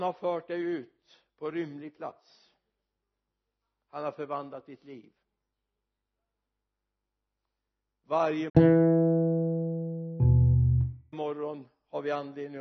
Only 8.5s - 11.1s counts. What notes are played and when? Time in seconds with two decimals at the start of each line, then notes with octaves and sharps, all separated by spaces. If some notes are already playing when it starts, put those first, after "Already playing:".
8.56 E3
10.20 D#2 B2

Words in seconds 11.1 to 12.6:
morgon har vi anledning